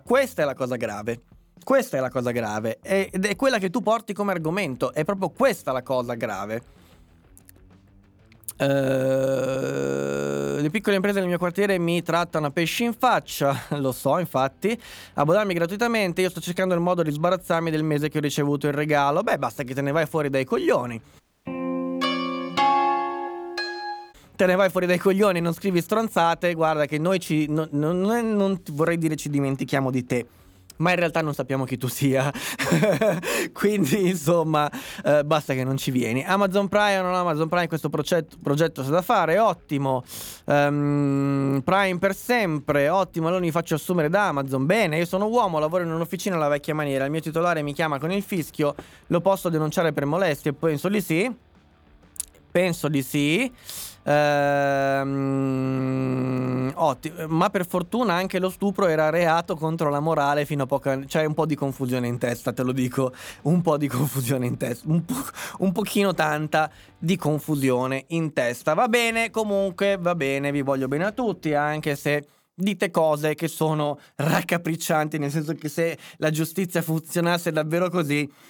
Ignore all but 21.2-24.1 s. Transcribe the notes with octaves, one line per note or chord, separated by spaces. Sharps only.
F3 C4
C#5 D5
C#4 F4 G#4 C#5 G5 A5
G#5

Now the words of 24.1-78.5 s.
te ne vai fuori dai coglioni, non scrivi stronzate, guarda che noi ci, non, non, non vorrei dire ci dimentichiamo di te, ma in realtà non sappiamo chi tu sia. Quindi, insomma, eh, basta che non ci vieni. Amazon Prime o non Amazon Prime, questo progetto, progetto da fare, ottimo. Um, Prime per sempre, ottimo. Allora mi faccio assumere da Amazon. Bene, io sono uomo, lavoro in un'officina alla vecchia maniera. Il mio titolare mi chiama con il fischio, lo posso denunciare per molestie? Penso di sì. Penso di sì. Ehm, ottimo, ma per fortuna anche lo stupro era reato contro la morale fino a poco. C'è cioè un po' di confusione in testa, te lo dico. Un po' di confusione in testa. Un, po- un pochino tanta di confusione in testa. Va bene, comunque, va bene, vi voglio bene a tutti, anche se dite cose che sono raccapriccianti, nel senso che se la giustizia funzionasse davvero così,